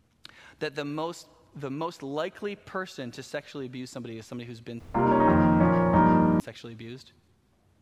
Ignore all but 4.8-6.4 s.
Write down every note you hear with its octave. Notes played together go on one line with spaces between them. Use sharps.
C3 G3 A#3 F4
D#4
C#4
D#4
F2 D#3 A#3
A#2 F3 A#3 C#4
G2 F3 A#3 D#4